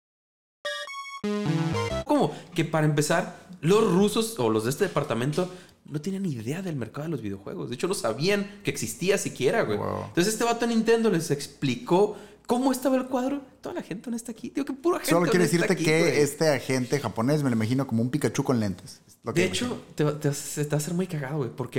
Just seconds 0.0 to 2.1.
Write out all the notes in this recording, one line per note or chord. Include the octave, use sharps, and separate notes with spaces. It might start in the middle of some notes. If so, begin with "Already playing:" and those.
D5 G#6 A#6
C#6
G#3
D3 E3
G#2 A#4 C6
C2 E5